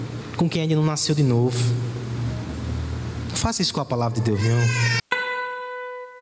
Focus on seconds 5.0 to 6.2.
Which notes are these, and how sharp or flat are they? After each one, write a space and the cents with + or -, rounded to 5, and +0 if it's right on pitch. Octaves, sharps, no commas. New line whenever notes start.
B4 +15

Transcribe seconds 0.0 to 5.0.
com quem ainda não nasceu de novo? Não faça isso com a palavra de Deus, não.